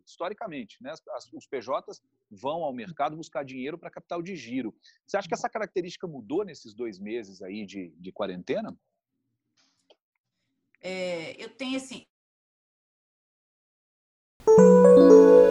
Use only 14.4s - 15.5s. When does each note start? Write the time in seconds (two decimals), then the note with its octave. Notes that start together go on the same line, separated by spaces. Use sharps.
14.47 A4
14.58 F#3 B4
14.84 C#5
14.97 C#4 E4
15.10 A4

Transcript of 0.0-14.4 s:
historicamente, né? As, os PJs vão ao mercado buscar dinheiro para capital de giro. Você acha que essa característica mudou nesses dois meses aí de, de quarentena? É, eu tenho assim,